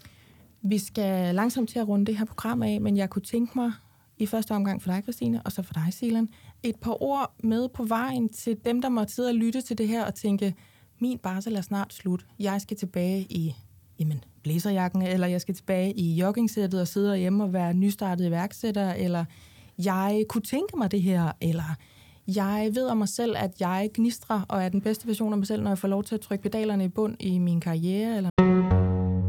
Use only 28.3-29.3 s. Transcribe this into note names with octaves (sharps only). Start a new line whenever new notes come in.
F#3
F#2